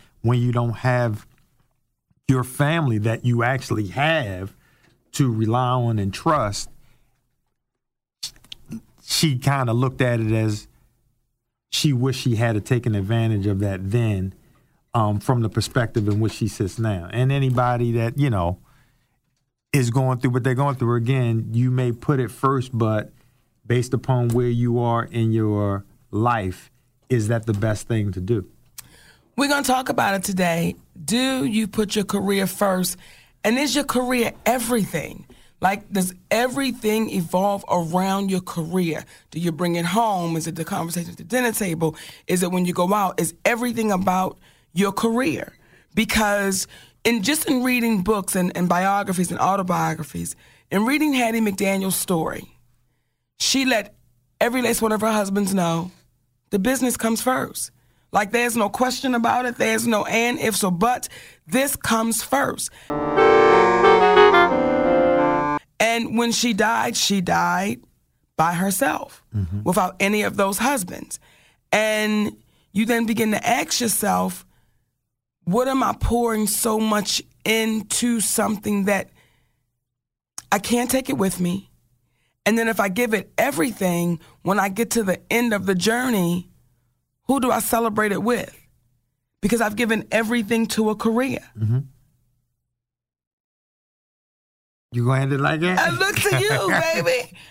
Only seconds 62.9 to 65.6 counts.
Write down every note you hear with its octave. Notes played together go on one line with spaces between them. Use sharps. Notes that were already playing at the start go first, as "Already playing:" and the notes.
Already playing: D#2 D3
A#2 G4 A4
F#3
F#3 G4 A4
F#4 G#4
F#2 F#4 G#4
F4 G4
E2 C4 D4
F3
D3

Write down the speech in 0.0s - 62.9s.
when you don't have your family that you actually have to rely on and trust, she kind of looked at it as she wished she had taken advantage of that then um, from the perspective in which she sits now. And anybody that, you know, is going through what they're going through, again, you may put it first, but– based upon where you are in your life, is that the best thing to do? We're going to talk about it today. Do you put your career first? And is your career everything? Like, does everything evolve around your career? Do you bring it home? Is it the conversation at the dinner table? Is it when you go out? Is everything about your career? Because in just in reading books and, and biographies and autobiographies, in reading Hattie McDaniel's story, she let every last one of her husbands know the business comes first. Like there's no question about it. There's no and, ifs, or buts. This comes first.